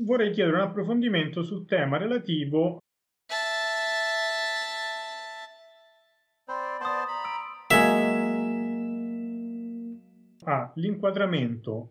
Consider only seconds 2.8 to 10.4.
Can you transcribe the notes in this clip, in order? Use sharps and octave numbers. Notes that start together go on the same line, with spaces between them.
E5 A5
C4 C5 D5 B5
B3 C5 A5 C6 D#6
A#5 B5
E6 D7
F#3 G#3 A#3 G#4 E5